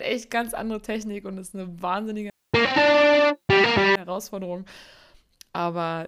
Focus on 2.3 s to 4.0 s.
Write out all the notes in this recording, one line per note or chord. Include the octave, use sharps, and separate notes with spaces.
A#3
C4
D4
G3
A#3
G3